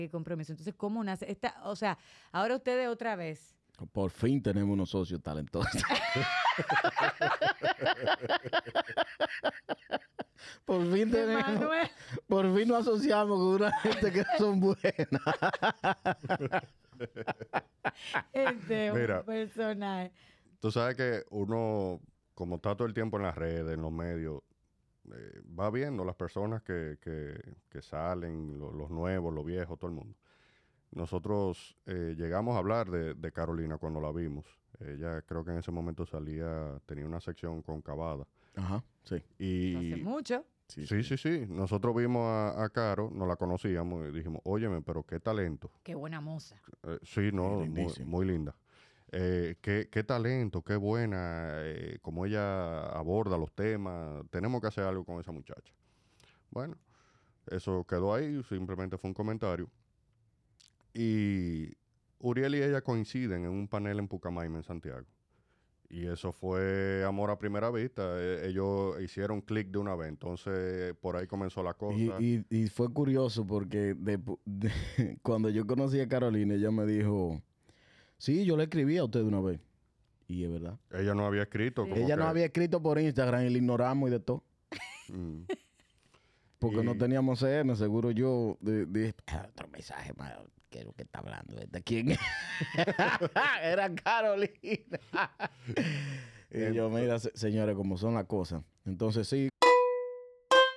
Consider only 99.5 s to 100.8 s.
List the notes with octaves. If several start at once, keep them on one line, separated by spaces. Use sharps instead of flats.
B4
C5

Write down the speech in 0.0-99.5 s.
y compromiso. Entonces, ¿cómo nace? Esta, o sea, ahora ustedes otra vez. Por fin tenemos unos socios talentosos. Por fin tenemos. Manuel. Por fin nos asociamos con una gente que son buenas. Este es Mira. un personaje. Tú sabes que uno, como está todo el tiempo en las redes, en los medios, eh, va viendo las personas que, que- que salen, lo- los nuevos, los viejos, todo el mundo. Nosotros eh, llegamos a hablar de, de Carolina cuando la vimos. Ella creo que en ese momento salía, tenía una sección con Cavada. Ajá, sí. Y Hace mucho. Sí, sí, sí, Nosotros vimos a, a Caro, no la conocíamos y dijimos, óyeme, pero qué talento. Qué buena moza. Eh, sí, no, muy, linda. Eh, qué, qué talento, qué buena, eh, como ella aborda los temas. Tenemos que hacer algo con esa muchacha. Bueno, eso quedó ahí, simplemente fue un comentario. Y Uriel y ella coinciden en un panel en Pucamaima, en Santiago. Y eso fue amor a primera vista. Eh, ellos hicieron clic de una vez. Entonces, por ahí comenzó la cosa. Y, y- y fue curioso porque de- de- cuando yo conocí a Carolina, ella me dijo: Sí, yo le escribí a usted una vez. Y es verdad. Ella no había escrito. como Ella que- nos había escrito por Instagram y le ignoramos y de todo. Mm. Porque Y- no teníamos CM, seguro yo de- dije, "Ah, otro mensaje más, ¿qué es lo que está hablando? ¿De quién es?" Era Carolina. y yo, mira, se- señores, como son las cosas. Entonces sí,